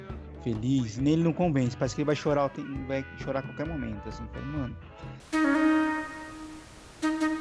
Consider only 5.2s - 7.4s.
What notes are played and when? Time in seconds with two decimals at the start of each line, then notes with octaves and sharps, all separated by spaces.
5.33 D#4
5.44 C#4
5.55 D#4
7.02 D#4
7.21 D#4